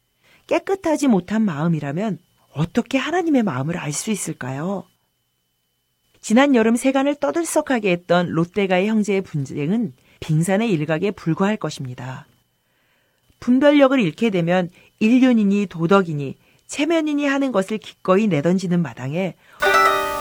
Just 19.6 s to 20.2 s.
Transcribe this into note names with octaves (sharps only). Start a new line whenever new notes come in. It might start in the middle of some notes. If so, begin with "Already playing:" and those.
D4 G4 D#5
E5
D#5